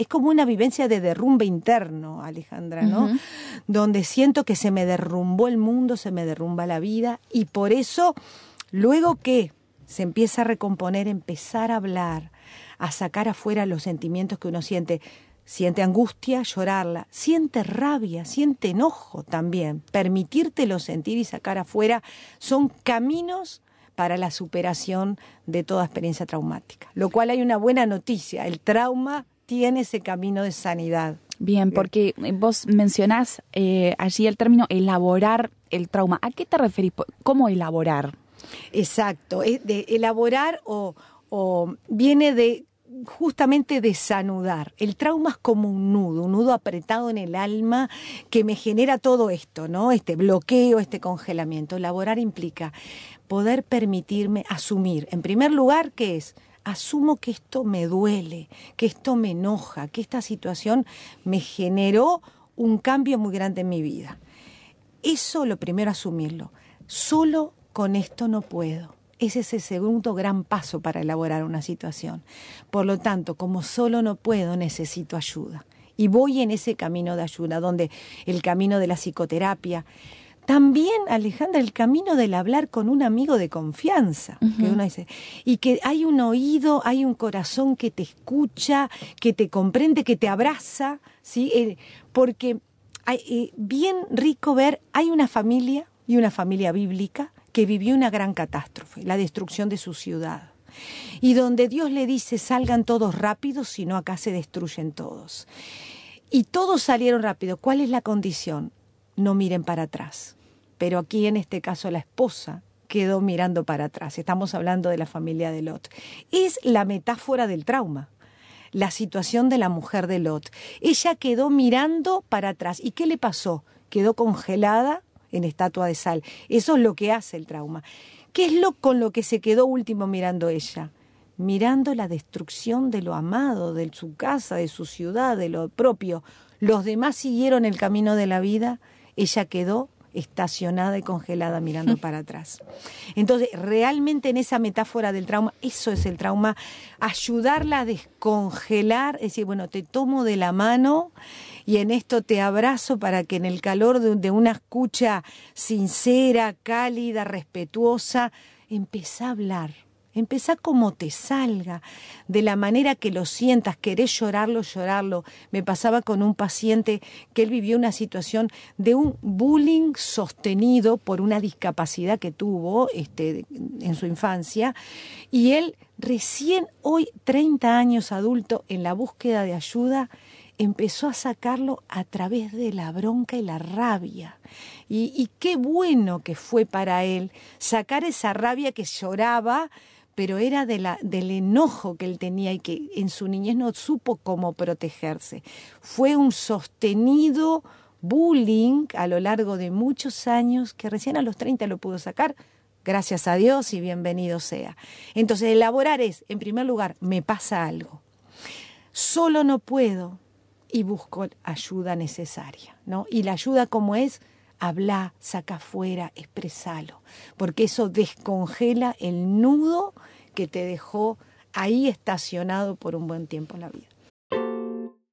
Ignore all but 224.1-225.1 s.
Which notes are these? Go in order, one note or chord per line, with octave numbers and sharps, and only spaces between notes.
A#3 F#4 G4 A4 C5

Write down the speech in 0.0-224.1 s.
Es como una vivencia de derrumbe interno, Alejandra, ¿no? Donde siento que se me derrumbó el mundo, se me derrumba la vida y por eso, luego que se empieza a recomponer, empezar a hablar, a sacar afuera los sentimientos que uno siente. Siente angustia, llorarla, siente rabia, siente enojo también. Permitírtelo sentir y sacar afuera son caminos para la superación de toda experiencia traumática. Lo cual hay una buena noticia, el trauma tiene ese camino de sanidad. Bien, porque vos mencionás eh, allí el término elaborar el trauma. ¿A qué te referís? ¿Cómo elaborar? Exacto, de elaborar o, o viene de justamente desanudar. El trauma es como un nudo, un nudo apretado en el alma que me genera todo esto, ¿no? Este bloqueo, este congelamiento. Elaborar implica poder permitirme asumir, en primer lugar, ¿qué es? Asumo que esto me duele, que esto me enoja, que esta situación me generó un cambio muy grande en mi vida. Eso lo primero asumirlo. Solo con esto no puedo ese es el segundo gran paso para elaborar una situación. Por lo tanto, como solo no puedo, necesito ayuda. Y voy en ese camino de ayuda, donde el camino de la psicoterapia, también, Alejandra, el camino del hablar con un amigo de confianza, que uno dice, y que hay un oído, hay un corazón que te escucha, que te comprende, que te abraza, ¿sí? Eh, porque hay, eh, bien rico ver, hay una familia, y una familia bíblica, que vivió una gran catástrofe, la destrucción de su ciudad. Y donde Dios le dice, salgan todos rápidos, si no acá se destruyen todos. Y todos salieron rápido. ¿Cuál es la condición? No miren para atrás. Pero aquí en este caso la esposa quedó mirando para atrás. Estamos hablando de la familia de Lot. Es la metáfora del trauma la situación de la mujer de Lot. Ella quedó mirando para atrás. ¿Y qué le pasó? Quedó congelada en estatua de sal. Eso es lo que hace el trauma. ¿Qué es lo con lo que se quedó último mirando ella? Mirando la destrucción de lo amado, de su casa, de su ciudad, de lo propio. Los demás siguieron el camino de la vida, ella quedó estacionada y congelada mirando para atrás. Entonces, realmente en esa metáfora del trauma, eso es el trauma, ayudarla a descongelar, es decir, bueno, te tomo de la mano y en esto te abrazo para que en el calor de, una escucha sincera, cálida, respetuosa, empieza a hablar Empezá como te salga, de la manera que lo sientas, querés llorarlo, llorarlo. Me pasaba con un paciente que él vivió una situación de un bullying sostenido por una discapacidad que tuvo este, en su infancia y él recién hoy, 30 años adulto, en la búsqueda de ayuda, empezó a sacarlo a través de la bronca y la rabia. Y, y, qué bueno que fue para él sacar esa rabia que lloraba pero era de la, del enojo que él tenía y que en su niñez no supo cómo protegerse. Fue un sostenido bullying a lo largo de muchos años que recién a los 30 lo pudo sacar. Gracias a Dios y bienvenido sea. Entonces, elaborar es, en primer lugar, me pasa algo. Solo no puedo y busco ayuda necesaria, ¿no? Y la ayuda como es, habla, saca afuera, expresalo, porque eso descongela el nudo que te dejó ahí estacionado por un buen tiempo en la vida.